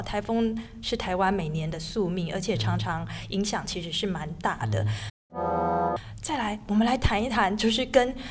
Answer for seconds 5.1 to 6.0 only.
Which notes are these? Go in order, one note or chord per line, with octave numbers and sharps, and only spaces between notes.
E2 F3 G3 B3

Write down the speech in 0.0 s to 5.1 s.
台风是台湾每年的宿命，而且常常影响其实是蛮大的。